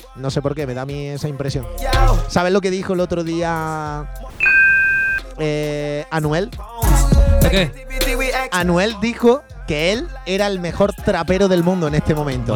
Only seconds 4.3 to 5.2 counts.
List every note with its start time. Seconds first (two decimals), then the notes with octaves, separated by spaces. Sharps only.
4.40 E7
4.43 D#7
4.46 G6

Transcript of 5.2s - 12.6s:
eh, Anuel? ¿De qué? Anuel dijo que él era el mejor trapero del mundo en este momento.